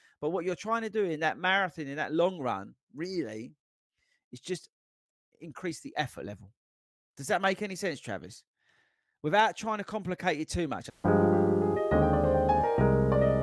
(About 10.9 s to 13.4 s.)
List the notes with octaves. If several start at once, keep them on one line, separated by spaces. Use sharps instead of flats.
G2 F3 G#3 G4
F4
G4
G4
G#4
D#5
D#2 D3 G#3 C4 D#5
G5
D5
C5
G5
G#5
A#4
C2 C3 F3 G#3 A#4
D5
D#5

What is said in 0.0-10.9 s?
But what you're trying to do in that marathon, in that long run, really, is just increase the effort level. Does that make any sense, Travis? Without trying to complicate it too much.